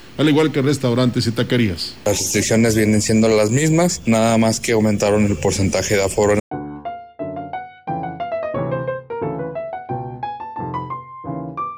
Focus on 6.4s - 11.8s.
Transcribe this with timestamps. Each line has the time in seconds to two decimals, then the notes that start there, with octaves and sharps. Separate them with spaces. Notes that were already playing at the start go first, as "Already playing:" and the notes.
6.51 D2 D3 F#5
6.85 F5
7.19 F#2 D3 E5
7.36 F5
7.53 F#5
7.87 F2 C#3 E3 G5
8.03 F#5
8.20 F5
8.32 E5
8.43 D#5
8.54 D2 C3 E3 C#5
8.71 C5
8.88 C5
9.10 A#4
9.21 D2 C#3 E3 A4
9.39 B4
9.55 E5
9.73 F#5
9.89 C#2 B2 G5
10.23 G#5
10.40 A5
10.56 F2 C3 D#3 A5
10.74 B5
10.90 C6
11.24 D#2 C#3 E3
11.57 D6